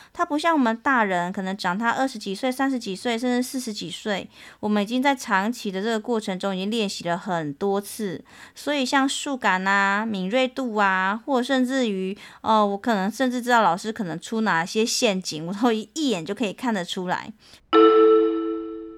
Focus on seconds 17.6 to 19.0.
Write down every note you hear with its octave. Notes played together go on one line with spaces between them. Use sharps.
E4 A4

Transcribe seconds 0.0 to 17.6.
他不像我们大人，可能长他二十几岁、三十几岁，甚至四十几岁，我们已经在长期的这个过程中已经练习了很多次，所以像数感啊、敏锐度啊，或甚至于，哦，我可能甚至知道老师可能出哪些陷阱，我都一眼就可以看得出来。